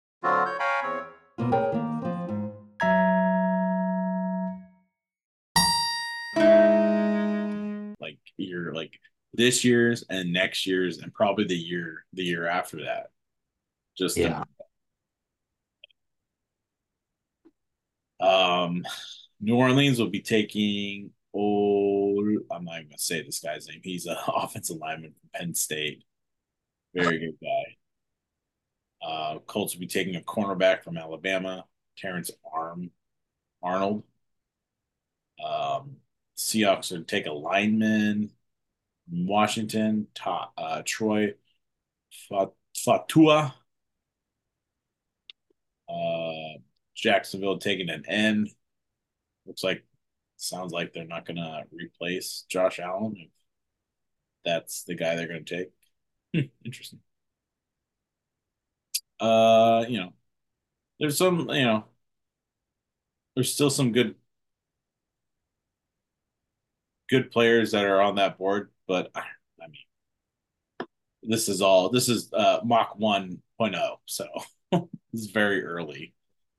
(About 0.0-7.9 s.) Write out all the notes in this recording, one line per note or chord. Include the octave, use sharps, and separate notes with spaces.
D3 F#3 C4 F4 F#4
C#5 G6
C#5 F5 G5 G#5 A#5 B5
E2 C4 C#5
B2 A#3 F4
G#4 A#4 C#5 G5
D#3 A#3
F3 C4
G#2
F#3 E5 A#5 G#6
A#5
G#3 D#4 E4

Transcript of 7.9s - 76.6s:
like you're like this year's and next year's and probably the year the year after that. Just to, Yeah. um, New Orleans will be taking. Oh, I'm not even gonna say this guy's name. He's an offensive lineman from Penn State. Very good guy. Uh, Colts will be taking a cornerback from Alabama, Terrence Arm Arnold. Um, Seahawks would take a lineman from Washington, Ta- uh, Troy Fatua. Uh, Jacksonville taking an end. Looks like, sounds like they're not going to replace Josh Allen. If that's the guy they're going to take. Hmm, interesting. Uh, you know, there's some, you know, there's still some good good players that are on that board, but I mean, this is all this is uh Mach 1.0, so is very early.